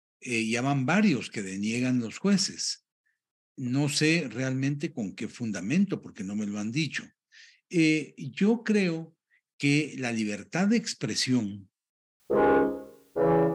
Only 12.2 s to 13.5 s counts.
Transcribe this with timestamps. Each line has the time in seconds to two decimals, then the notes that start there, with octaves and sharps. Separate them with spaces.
12.30 C#2 C3 D#3 G#3 C#4
13.15 E2 C#3 E3